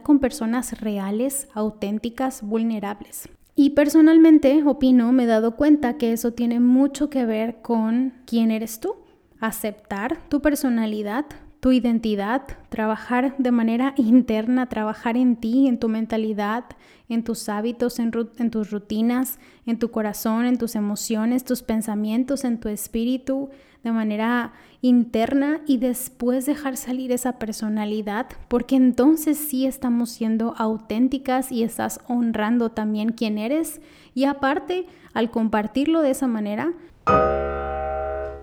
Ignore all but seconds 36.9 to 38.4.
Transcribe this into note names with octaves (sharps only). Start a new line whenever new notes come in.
C#2 B4 C#5 D#6